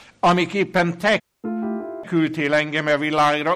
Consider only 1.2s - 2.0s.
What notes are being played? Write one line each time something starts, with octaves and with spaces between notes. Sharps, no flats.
A3 F4 A4
E4 G4
E4 G4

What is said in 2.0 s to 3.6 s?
küldtél engem a világra,